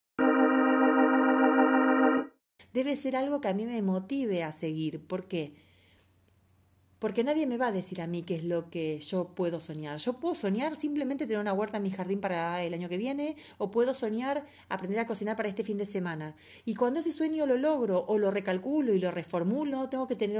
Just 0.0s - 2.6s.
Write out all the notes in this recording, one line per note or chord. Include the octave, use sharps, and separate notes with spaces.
C4 D#4 A#4